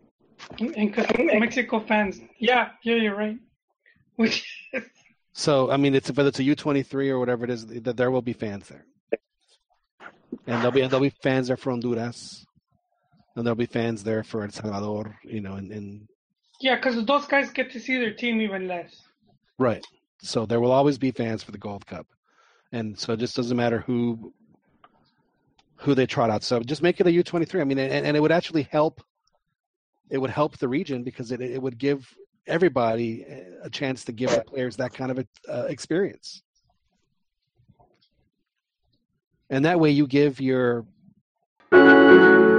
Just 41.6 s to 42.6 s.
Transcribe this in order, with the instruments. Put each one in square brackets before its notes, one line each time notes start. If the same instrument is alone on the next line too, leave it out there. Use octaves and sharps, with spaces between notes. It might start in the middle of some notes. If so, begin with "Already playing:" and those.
[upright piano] E3 C#4 F#4 A4 [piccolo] F#6
[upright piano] F#3 A3 F#4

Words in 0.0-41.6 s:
And because Mexico fans, yeah, yeah, you're right. Which So I mean, it's whether it's a U twenty three or whatever it is, that there will be fans there, and there'll be there'll be fans there for Honduras, and there'll be fans there for El Salvador, you know, and, and yeah, because those guys get to see their team even less. right. So there will always be fans for the Gold Cup, and so it just doesn't matter who who they trot out. So just make it a U twenty three. I mean, and, and it would actually help. It would help the region because it it would give everybody a chance to give the players that kind of a, uh, experience. and that way you give your